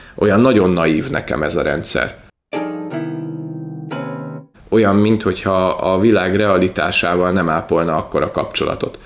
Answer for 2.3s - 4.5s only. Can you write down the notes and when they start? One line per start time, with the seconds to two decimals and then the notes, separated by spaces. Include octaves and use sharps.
2.53 G2 F3 D#4 G#4 A4 D5
2.90 C2 D#3 B3 E4
3.91 D#2 C3 C4 C#4 B4 B5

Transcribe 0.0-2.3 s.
olyan nagyon naív nekem ez a rendszer.